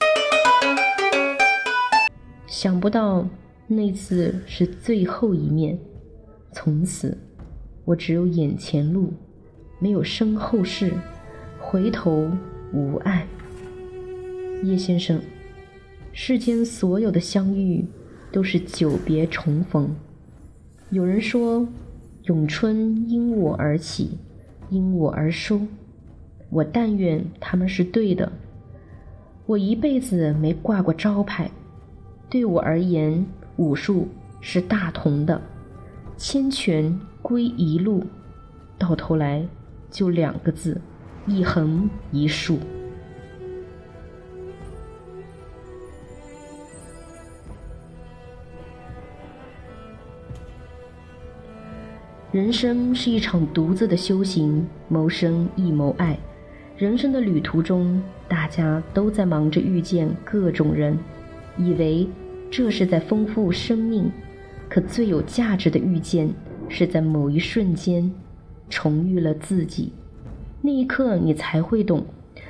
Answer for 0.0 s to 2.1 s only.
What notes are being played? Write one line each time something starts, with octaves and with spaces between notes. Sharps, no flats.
D#5
D5
D#5
B4
C#4
G5
G4
C#4
G5
B4
A5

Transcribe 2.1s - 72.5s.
想不到那次是最后一面，从此我只有眼前路。没有身后事，回头无岸。叶先生，世间所有的相遇都是久别重逢。有人说，咏春因我而起，因我而收。我但愿他们是对的。我一辈子没挂过招牌，对我而言，武术是大同的，千拳归一路，到头来。就两个字，一横一竖。人生是一场独自的修行，谋生亦谋爱。人生的旅途中，大家都在忙着遇见各种人，以为这是在丰富生命。可最有价值的遇见，是在某一瞬间。重遇了自己，那一刻你才会懂，